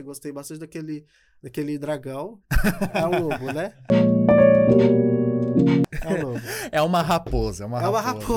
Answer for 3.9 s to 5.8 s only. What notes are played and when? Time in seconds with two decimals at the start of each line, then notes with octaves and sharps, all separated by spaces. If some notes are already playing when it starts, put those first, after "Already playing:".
Already playing: A#2 F3 G#3 C#5
4.29 D5
4.38 C#5
4.67 B2 G3 A#3
5.55 C#3 F3 A#3